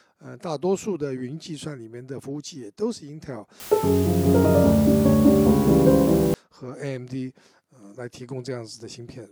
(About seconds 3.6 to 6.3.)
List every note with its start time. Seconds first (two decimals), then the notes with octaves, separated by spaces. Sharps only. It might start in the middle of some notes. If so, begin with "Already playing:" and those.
3.71 A4
3.83 F#2 G#4
4.03 C#3 F3
4.23 F#2 G#4
4.34 A#4
4.44 C#3 F3 D#5
4.55 D5
4.64 D2
4.85 D3 G3
5.05 D2 C#5
5.25 D3 G3
5.46 C#2
5.65 C#3 E3 G3
5.85 C#2 C5
6.06 C#3 E3 G3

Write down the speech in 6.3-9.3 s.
和 AMD 呃来提供这样子的芯片。